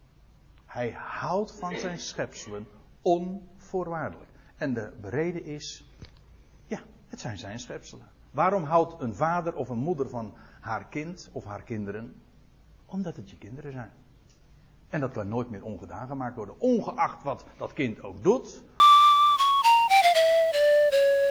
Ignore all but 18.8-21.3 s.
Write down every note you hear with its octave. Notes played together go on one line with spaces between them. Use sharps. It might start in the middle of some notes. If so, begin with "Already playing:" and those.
Already playing: D6
C#6
A#5
G5
F5
E5
D5
C#5